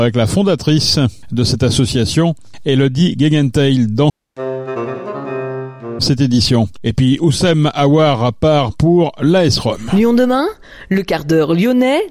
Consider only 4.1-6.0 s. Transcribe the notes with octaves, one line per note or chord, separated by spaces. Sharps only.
C3
C3
A#2
C3
F#3
G#3
C#3
C3
A#2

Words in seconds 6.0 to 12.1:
cette édition. Et puis Oussem Awar part pour l'AS. Lyon demain, le quart d'heure lyonnais,